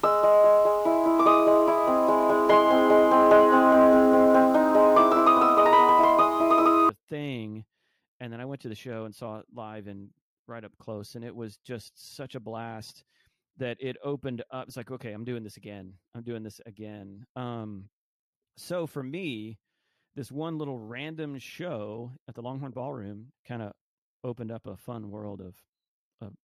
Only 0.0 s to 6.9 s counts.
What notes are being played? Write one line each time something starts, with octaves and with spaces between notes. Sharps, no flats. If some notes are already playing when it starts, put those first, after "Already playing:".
G#3 E6
G#3
G#3
G#3
E4
E4
D6
G#3 D#6
G#3
E4
C4
G#3
G#3
G#3 C6
C4
G#3
C4
G#3
C4
C4
C4
C4
C4
D#4
G#3
E4 D6
E4 E6
D#6
B3
E6
G#3 D#6
A#5
B3 B5
B5
E4 C6
G#3 D#6
E4
D#6
E4 E6
D#6